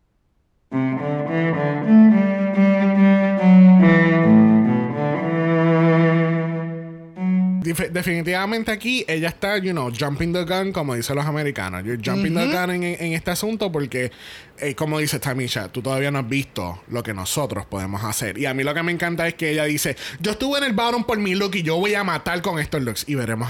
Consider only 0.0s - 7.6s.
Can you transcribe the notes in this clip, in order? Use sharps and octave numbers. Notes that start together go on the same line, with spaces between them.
C3
D3
E3
D3
A3
G3
G3
G3
F#3
E3
A2
B2
D3
E3
F#3